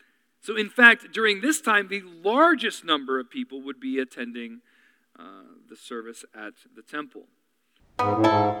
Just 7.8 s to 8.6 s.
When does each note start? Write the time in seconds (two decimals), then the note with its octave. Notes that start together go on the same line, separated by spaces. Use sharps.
7.99 G#2 B3
8.13 A2
8.24 G#2 E4 A4